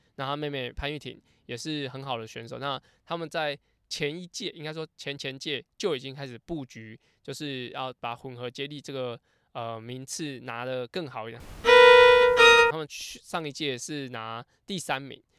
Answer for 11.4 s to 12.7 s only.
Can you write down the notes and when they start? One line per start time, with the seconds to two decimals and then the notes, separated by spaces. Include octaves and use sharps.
11.64 A#4 B4
12.37 A#4 D#6